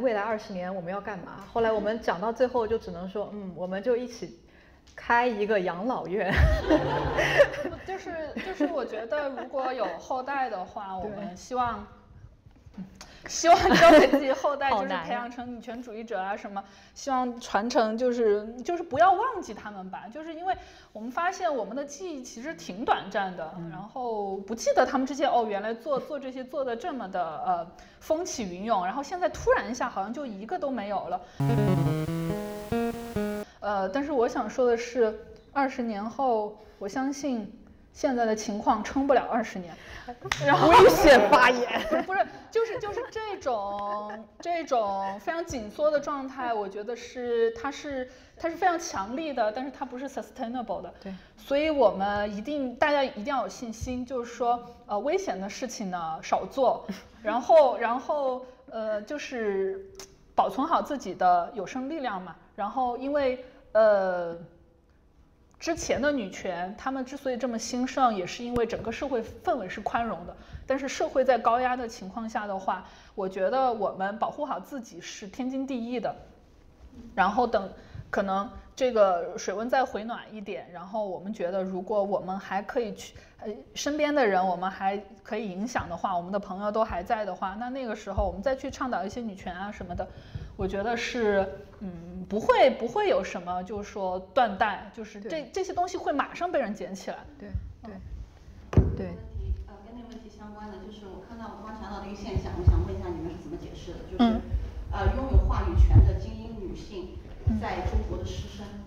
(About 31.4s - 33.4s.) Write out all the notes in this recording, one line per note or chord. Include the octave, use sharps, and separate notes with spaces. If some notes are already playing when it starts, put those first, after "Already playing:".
Already playing: C#3
A#3
G#3
F#3
E3
D#3
E3
G#3
A#3
A#3
G#3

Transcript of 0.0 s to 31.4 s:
未来二十年我们要干嘛？后来我们讲到最后，就只能说，嗯，我们就一起开一个养老院。就是就是，我觉得如果有后代的话，我们希望。希望教给自己后代， 就是培养成女权主义者啊什么。希望传承，就是就是不要忘记他们吧。就是因为我们发现我们的记忆其实挺短暂的，然后不记得他们这些哦，原来做做这些做的这么的呃风起云涌，然后现在突然一下好像就一个都没有了。